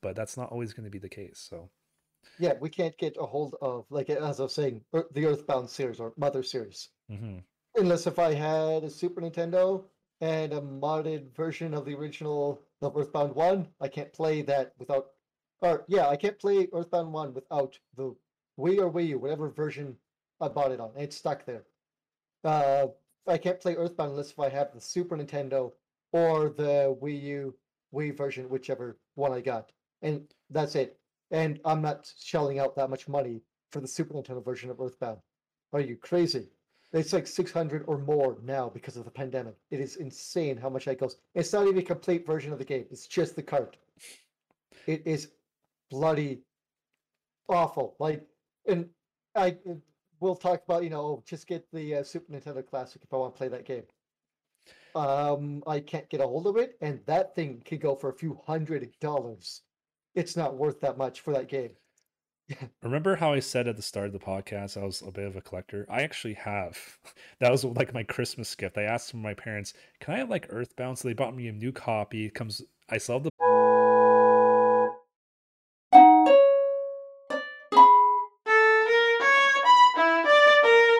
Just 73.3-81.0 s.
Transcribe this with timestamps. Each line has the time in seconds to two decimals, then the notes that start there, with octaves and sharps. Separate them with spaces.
73.41 A2 B4 G#5
75.93 D#4 F#5
76.26 C#5
77.30 D5
77.72 G#4 B5
78.47 A4
78.88 A#4
79.21 C#5
79.65 B5
79.96 E4
80.26 D5
80.63 A#4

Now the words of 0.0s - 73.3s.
but that's not always going to be the case. So, Yeah, we can't get a hold of like as I was saying, the Earthbound series or Mother series, hmm unless if I had a Super Nintendo and a modded version of the original of Earthbound One, I can't play that without. Or yeah, I can't play Earthbound One without the Wii or Wii U, whatever version I bought it on. It's stuck there. Uh, I can't play Earthbound unless if I have the Super Nintendo or the Wii U Wii version, whichever one I got, and that's it. And I'm not shelling out that much money for the Super Nintendo version of Earthbound. Are you crazy? It's like 600 or more now because of the pandemic. It is insane how much that goes. It's not even a complete version of the game. It's just the cart. It is bloody awful. Like, and I we'll talk about you know just get the uh, Super Nintendo Classic if I want to play that game. Um, I can't get a hold of it, and that thing could go for a few hundred dollars. It's not worth that much for that game. Remember how I said at the start of the podcast I was a bit of a collector? I actually have. That was like my Christmas gift. I asked my parents, "Can I have like Earthbound?" So they bought me a new copy. It comes. I still have the